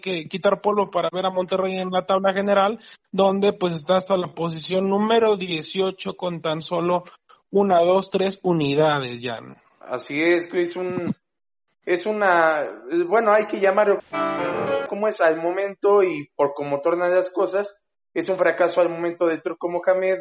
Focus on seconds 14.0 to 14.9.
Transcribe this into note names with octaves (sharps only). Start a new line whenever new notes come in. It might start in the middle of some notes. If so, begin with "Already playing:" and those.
D3 G3 D4 E4
B2 D3 D#3 F3
G2 A#2 D3 D#3 F#3 G3
C#4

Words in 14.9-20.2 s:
como es al momento y por cómo tornan las cosas es un fracaso al momento de Turco Mohamed